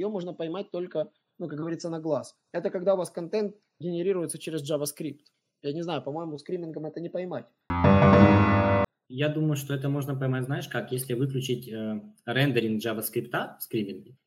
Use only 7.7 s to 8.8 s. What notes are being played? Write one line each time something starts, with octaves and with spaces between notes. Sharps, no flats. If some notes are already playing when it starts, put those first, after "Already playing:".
Already playing: F2
G2
G2
G2
G#2